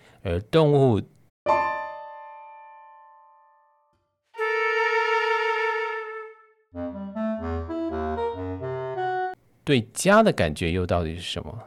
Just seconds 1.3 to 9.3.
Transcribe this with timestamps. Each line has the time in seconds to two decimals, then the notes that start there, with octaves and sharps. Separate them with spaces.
1.46 D5 D#5 A5 C6
4.38 A4 A#4
6.74 F2
6.93 G3
7.15 A3
7.39 E2
7.69 E4
7.90 D#2
8.17 A#4
8.33 F#2
8.60 C3
8.96 F#4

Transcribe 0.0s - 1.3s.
而动物